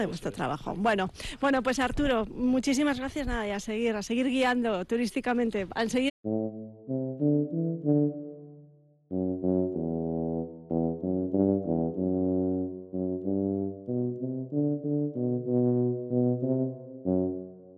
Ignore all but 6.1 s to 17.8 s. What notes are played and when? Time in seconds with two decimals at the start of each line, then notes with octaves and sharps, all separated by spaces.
6.25 A2
6.89 C3
7.20 D3
7.52 E3
7.85 D3
9.12 F#2
9.43 F#2
9.75 E2
10.70 E2
11.03 F#2
11.34 G2
11.66 E2
11.97 F#2
12.93 F#2
13.25 G2
13.88 B2
14.20 C3
14.52 D3
14.84 D3
15.15 B2
15.47 B2
16.11 B2
16.42 C3
17.06 F#2